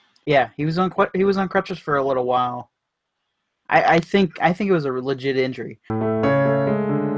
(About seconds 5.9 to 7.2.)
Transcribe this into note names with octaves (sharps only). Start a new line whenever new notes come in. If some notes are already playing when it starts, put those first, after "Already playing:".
Already playing: A2 A3
A3
C#3 C#5
A3
G#3
D3